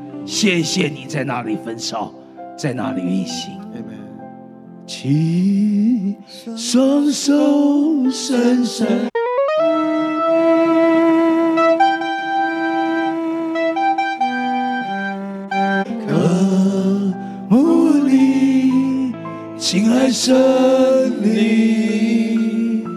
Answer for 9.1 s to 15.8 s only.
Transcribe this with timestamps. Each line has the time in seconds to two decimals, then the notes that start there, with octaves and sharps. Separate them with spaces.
9.15 A#4
9.26 B4
9.38 C#5
9.48 D#5
9.60 D#4 E5
10.26 E4
11.57 E5
11.80 G5
12.01 G5
12.23 E4
13.55 E5
13.76 G5
13.98 G5
14.20 B3 G5
14.85 G3
15.51 G3 G5